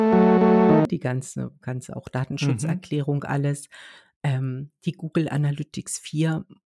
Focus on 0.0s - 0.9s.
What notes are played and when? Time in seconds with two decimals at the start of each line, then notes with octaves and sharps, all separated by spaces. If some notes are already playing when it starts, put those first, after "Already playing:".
Already playing: A3
0.12 F#3
0.41 A3
0.69 D#3